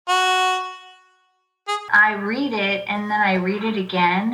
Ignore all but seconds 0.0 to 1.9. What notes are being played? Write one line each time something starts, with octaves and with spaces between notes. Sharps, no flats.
F#4
G#4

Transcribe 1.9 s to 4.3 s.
I read it and then I read it again